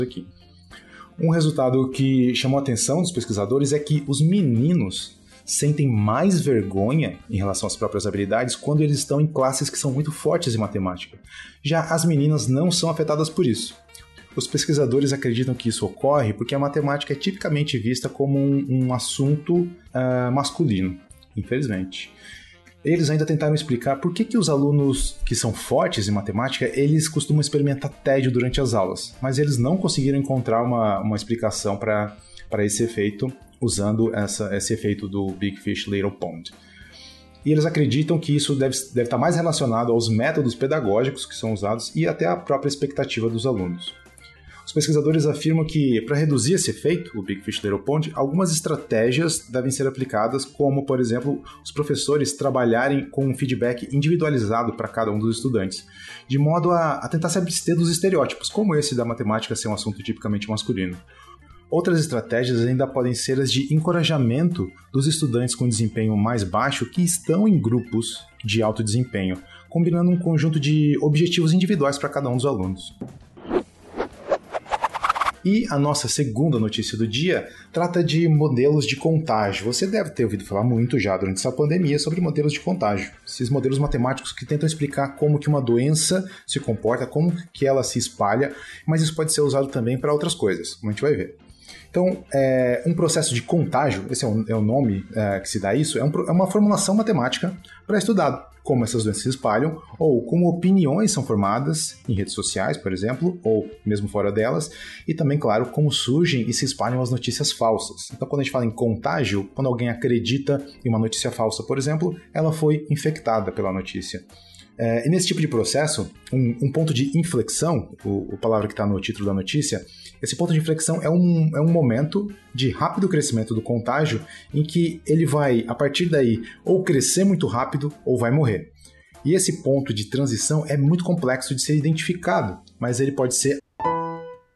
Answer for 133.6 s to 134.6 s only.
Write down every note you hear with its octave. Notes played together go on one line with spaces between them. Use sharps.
A5
E3 B4 B5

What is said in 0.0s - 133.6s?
aqui. Um resultado que chamou a atenção dos pesquisadores é que os meninos sentem mais vergonha em relação às próprias habilidades quando eles estão em classes que são muito fortes em matemática. Já as meninas não são afetadas por isso. Os pesquisadores acreditam que isso ocorre porque a matemática é tipicamente vista como um, um assunto uh, masculino, infelizmente. Eles ainda tentaram explicar por que, que os alunos que são fortes em matemática eles costumam experimentar tédio durante as aulas, mas eles não conseguiram encontrar uma, uma explicação para esse efeito usando essa, esse efeito do Big Fish Little Pond. E eles acreditam que isso deve, deve estar mais relacionado aos métodos pedagógicos que são usados e até à própria expectativa dos alunos. Os pesquisadores afirmam que, para reduzir esse efeito, o Big Fish Little Pond, algumas estratégias devem ser aplicadas, como, por exemplo, os professores trabalharem com um feedback individualizado para cada um dos estudantes, de modo a, a tentar se abster dos estereótipos, como esse da matemática ser um assunto tipicamente masculino. Outras estratégias ainda podem ser as de encorajamento dos estudantes com desempenho mais baixo que estão em grupos de alto desempenho, combinando um conjunto de objetivos individuais para cada um dos alunos. E a nossa segunda notícia do dia trata de modelos de contágio. Você deve ter ouvido falar muito já durante essa pandemia sobre modelos de contágio. Esses modelos matemáticos que tentam explicar como que uma doença se comporta, como que ela se espalha, mas isso pode ser usado também para outras coisas, como a gente vai ver. Então, é, um processo de contágio, esse é o, é o nome é, que se dá isso, é, um, é uma formulação matemática para estudar como essas doenças se espalham, ou como opiniões são formadas em redes sociais, por exemplo, ou mesmo fora delas, e também, claro, como surgem e se espalham as notícias falsas. Então, quando a gente fala em contágio, quando alguém acredita em uma notícia falsa, por exemplo, ela foi infectada pela notícia. É, e nesse tipo de processo, um, um ponto de inflexão, o, o palavra que está no título da notícia, esse ponto de inflexão é um, é um momento de rápido crescimento do contágio em que ele vai, a partir daí, ou crescer muito rápido ou vai morrer. E esse ponto de transição é muito complexo de ser identificado, mas ele pode ser